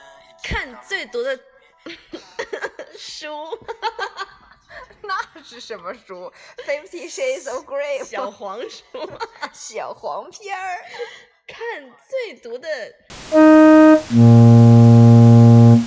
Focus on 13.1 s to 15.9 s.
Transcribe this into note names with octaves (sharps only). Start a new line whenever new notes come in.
D#4
A#2